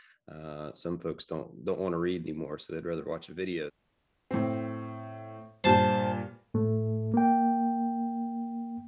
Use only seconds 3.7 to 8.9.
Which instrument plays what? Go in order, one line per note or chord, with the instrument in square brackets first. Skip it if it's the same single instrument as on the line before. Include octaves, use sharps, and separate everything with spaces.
[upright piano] A2 C4
[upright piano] G2 A#2 [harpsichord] C5 A5
[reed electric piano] A2 A3
A#3 G5